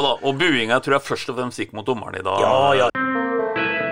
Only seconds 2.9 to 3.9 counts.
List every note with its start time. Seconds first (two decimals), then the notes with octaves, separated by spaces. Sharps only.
2.95 C4
3.15 A#3
3.39 A3
3.56 E4 B4 E5